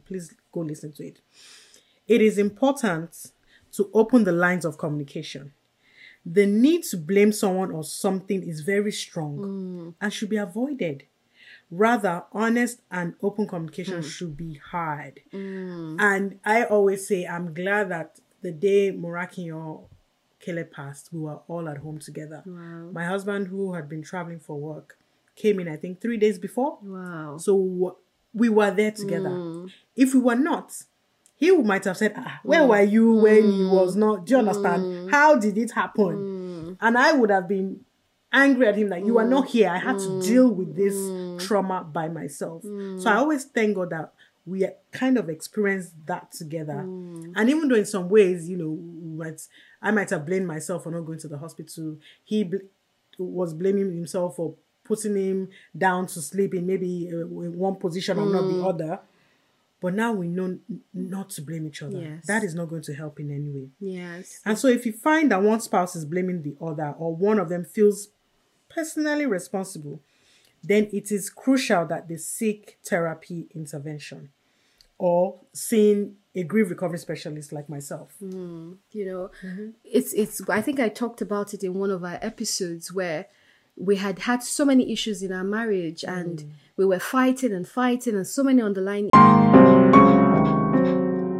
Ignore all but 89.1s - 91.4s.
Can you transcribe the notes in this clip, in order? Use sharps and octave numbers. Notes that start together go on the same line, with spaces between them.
G#2 D#3 A#3 C6
C2 C3 F#3 C4
C#2 C#3 F#3 C4 C#6
C#2 C3 D#3
F#3 C4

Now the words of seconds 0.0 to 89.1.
please go listen to it. It is important to open the lines of communication. The need to blame someone or something is very strong mm. and should be avoided. Rather, honest and open communication hmm. should be hard. Mm. And I always say, I'm glad that the day Morakinyo Caleb passed, we were all at home together. Wow. My husband, who had been traveling for work, came in, I think, three days before. Wow. So we were there together. Mm. If we were not, he might have said, ah, Where mm. were you when he mm. was not? Do you understand? How did it happen? And I would have been angry at him that you are not here. I had to deal with this trauma by myself. So I always thank God that we kind of experienced that together. And even though in some ways, you know, might, I might have blamed myself for not going to the hospital, he bl- was blaming himself for putting him down to sleep in maybe uh, in one position or not the other. But now we know not to blame each other. Yes. That is not going to help in any way. Yes. And so if you find that one spouse is blaming the other or one of them feels personally responsible, then it is crucial that they seek therapy intervention or seeing a grief recovery specialist like myself. Mm, you know it's it's i think i talked about it in one of our episodes where we had had so many issues in our marriage and mm. we were fighting and fighting and so many underlying